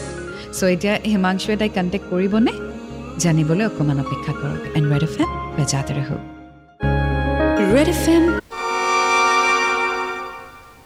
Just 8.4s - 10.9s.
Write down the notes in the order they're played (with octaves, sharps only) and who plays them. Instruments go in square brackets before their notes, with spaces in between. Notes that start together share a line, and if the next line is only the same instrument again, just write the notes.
[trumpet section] C4 F#4 A#4 [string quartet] D6